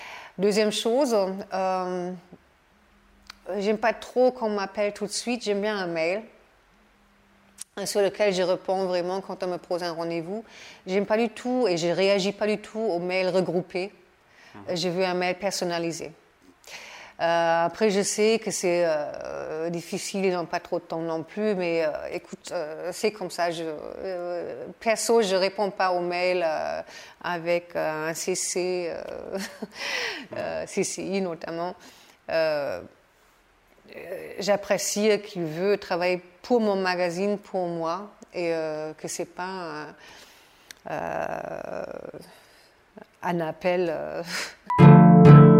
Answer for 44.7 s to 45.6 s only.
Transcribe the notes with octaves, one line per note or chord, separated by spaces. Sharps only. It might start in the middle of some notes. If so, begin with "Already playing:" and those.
Already playing: B5
D3 F3 A3
D3 A3 E4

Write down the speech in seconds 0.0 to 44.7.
Deuxième chose, euh, j'aime pas trop qu'on m'appelle tout de suite, j'aime bien un mail sur lequel je réponds vraiment quand on me pose un rendez-vous. J'aime pas du tout et je réagis pas du tout aux mails regroupés. Mmh. Je veux un mail personnalisé. Euh, après, je sais que c'est euh, difficile, ils n'ont pas trop de temps non plus, mais euh, écoute, c'est comme ça. Je, perso, je réponds pas aux mails avec un CC, CCI notamment. J'apprécie qu'il veut travailler pour mon magazine, pour moi, et que c'est pas un appel euh,